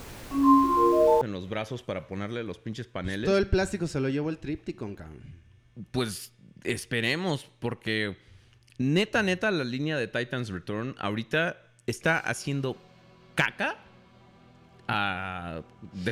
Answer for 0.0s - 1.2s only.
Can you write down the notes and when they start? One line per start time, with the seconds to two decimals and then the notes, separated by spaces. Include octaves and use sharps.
0.31 C#4
0.43 C6
0.64 F4
0.77 A#4
0.92 D#5
1.07 A5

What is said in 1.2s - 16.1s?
en los brazos para ponerle los pinches paneles. todo el plástico se lo llevó el Tripticon, cabrón. Pues esperemos, porque neta, neta, la línea de Titans Return ahorita está haciendo caca a The